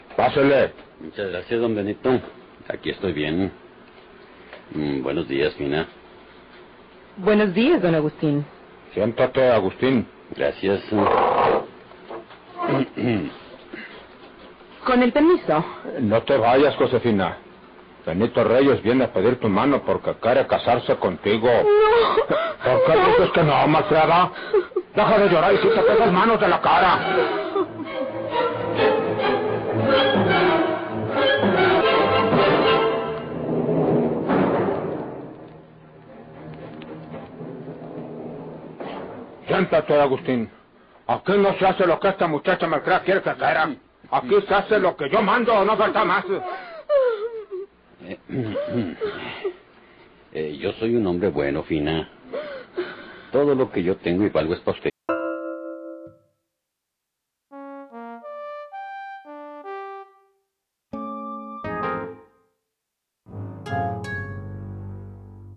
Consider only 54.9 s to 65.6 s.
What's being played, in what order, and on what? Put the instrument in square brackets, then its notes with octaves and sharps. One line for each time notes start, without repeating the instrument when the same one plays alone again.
[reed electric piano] E4 C5 D5 E6 F6
[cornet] C#4
A#3
D5
G5
D4
G4
[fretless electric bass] A3 C#4 [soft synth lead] D6
[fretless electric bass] A1 F2 G#2 [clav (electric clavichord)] D#4 [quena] G#4
[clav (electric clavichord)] C4 A#4 [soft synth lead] A4
[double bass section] G#1 F#2
[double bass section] F#2 A2 C3 [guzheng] G#4 F5
[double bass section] G1 G2 [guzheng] C#5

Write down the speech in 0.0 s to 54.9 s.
pásele. Muchas gracias, don Benito. Aquí estoy bien. Mm, buenos días, Mina. Buenos días, don Agustín. Siéntate, Agustín. Gracias. Con el permiso. No te vayas, Josefina. Benito Reyes viene a pedir tu mano porque quiere casarse contigo. No. ¿Por qué dices que no, malcriada? Deja de llorar y quítate las manos de la cara. Siéntate, Agustín. Aquí no se hace lo que esta muchacha malcrea quiere que quiera. Aquí se hace lo que yo mando, no falta más. Eh, eh, yo soy un hombre bueno, Fina. Todo lo que yo tengo y valgo es para usted.